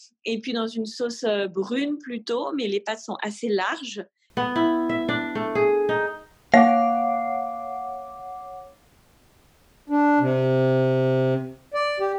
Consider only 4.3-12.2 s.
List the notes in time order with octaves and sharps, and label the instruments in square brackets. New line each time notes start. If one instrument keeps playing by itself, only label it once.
[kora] B3
E4
E5
D4
A3
G#4
D#4
[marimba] A#3 [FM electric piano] C#5 F#5 D6 [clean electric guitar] F5
[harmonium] D4
C3
D5
G4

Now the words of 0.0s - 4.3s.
et puis dans une sauce brune plutôt, mais les pâtes sont assez larges,